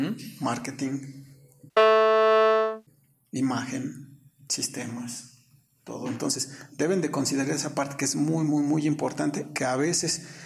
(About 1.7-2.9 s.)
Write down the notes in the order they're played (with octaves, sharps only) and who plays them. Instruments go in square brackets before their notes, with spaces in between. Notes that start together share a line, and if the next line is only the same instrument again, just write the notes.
[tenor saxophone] A3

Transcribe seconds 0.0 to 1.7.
marketing,